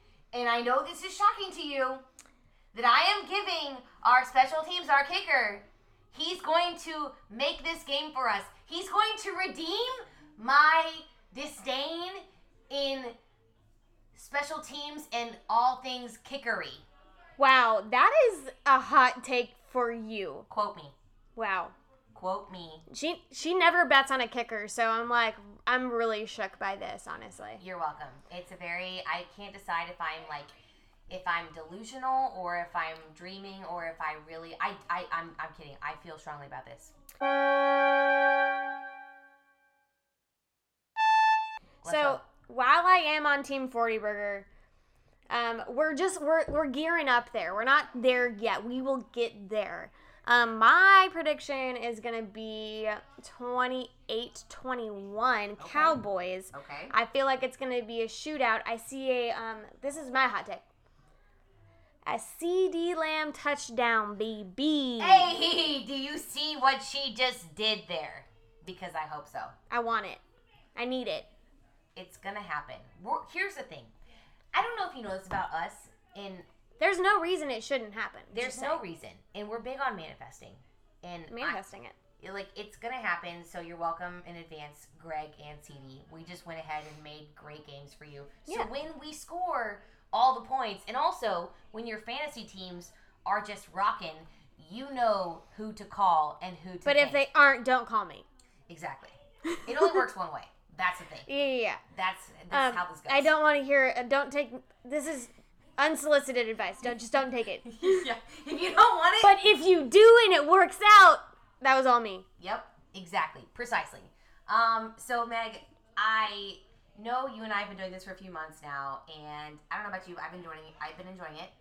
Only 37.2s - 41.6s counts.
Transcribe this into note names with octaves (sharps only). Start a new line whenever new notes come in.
C#4 G5
A5